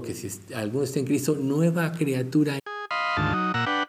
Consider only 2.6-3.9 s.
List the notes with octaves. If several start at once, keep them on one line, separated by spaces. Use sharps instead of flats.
G#4
D#5 F5 B5 C6
D2 G#2 D#3 F4 A5
F#3 D#4
A#2 F#5 A#5 E6
D4 B4 F#5 G5